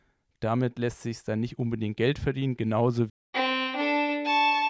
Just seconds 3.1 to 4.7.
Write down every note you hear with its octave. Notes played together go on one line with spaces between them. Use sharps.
C4
D4 A4
A5 C#6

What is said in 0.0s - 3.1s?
damit lässt sich dann nicht unbedingt Geld verdienen, genauso